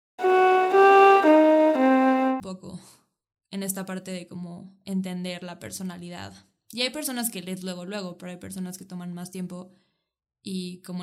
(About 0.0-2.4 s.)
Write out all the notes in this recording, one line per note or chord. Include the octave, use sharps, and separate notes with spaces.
F#4
G4
D#4
C4